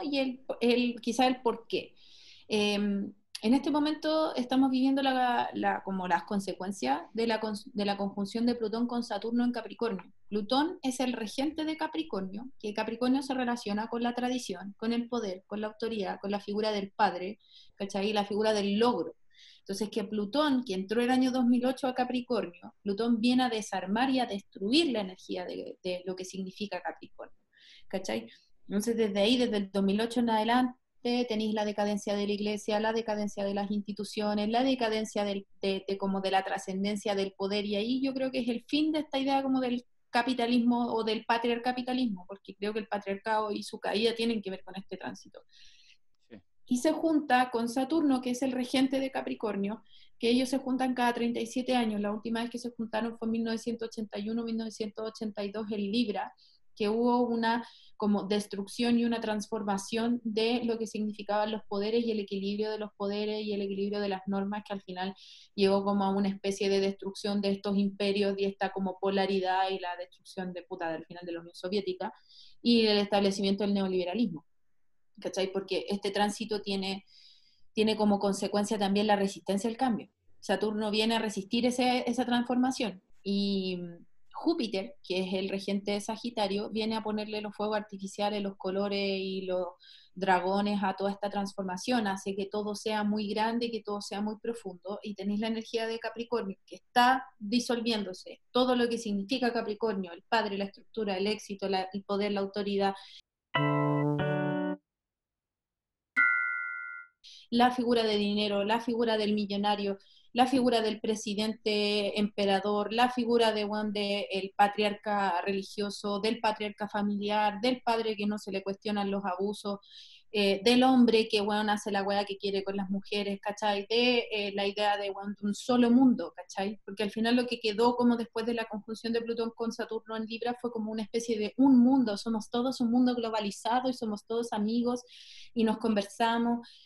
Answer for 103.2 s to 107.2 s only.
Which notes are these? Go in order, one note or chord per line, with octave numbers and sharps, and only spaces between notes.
D3 C5 E5 B5
F#3 D4
F6 F#6 B6 C7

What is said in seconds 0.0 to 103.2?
y el, el quizá el por qué. Em, en este momento estamos viviendo la, como las consecuencias de la, de la conjunción de Plutón con Saturno en Capricornio. Plutón es el regente de Capricornio, que Capricornio se relaciona con la tradición, con el poder, con la autoridad, con la figura del padre, ¿cachai? La figura del logro. Entonces, que Plutón, que entró el año 2008 a Capricornio, Plutón viene a desarmar y a destruir la energía de, de lo que significa Capricornio, ¿cachai? Entonces, desde ahí, desde el 2008 en adelante, tenéis la decadencia de la iglesia, la decadencia de las instituciones, la decadencia de, como de la trascendencia del poder, y ahí yo creo que es el fin de esta idea como del capitalismo o del patriarcapitalismo, porque creo que el patriarcado y su caída tienen que ver con este tránsito. Y se junta con Saturno, que es el regente de Capricornio, que ellos se juntan cada 37 años. La última vez que se juntaron fue en 1981-1982 en Libra, que hubo una como destrucción y una transformación de lo que significaban los poderes y el equilibrio de los poderes y el equilibrio de las normas que al final llegó como a una especie de destrucción de estos imperios y esta como polaridad y la destrucción de puta del final de la Unión Soviética y el establecimiento del neoliberalismo. ¿Cachai? Porque este tránsito tiene, tiene como consecuencia también la resistencia al cambio. Saturno viene a resistir ese, esa transformación y Júpiter, que es el regente de Sagitario, viene a ponerle los fuegos artificiales, los colores y los dragones a toda esta transformación, hace que todo sea muy grande, que todo sea muy profundo, y tenéis la energía de Capricornio, que está disolviéndose. Todo lo que significa Capricornio, el padre, la estructura, el éxito, el poder, la autoridad,